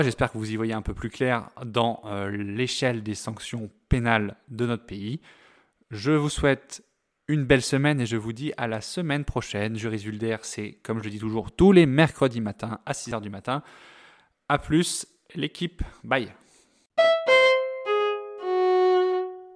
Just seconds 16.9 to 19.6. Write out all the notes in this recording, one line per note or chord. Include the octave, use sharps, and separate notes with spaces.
E5
C5
G#4
F#4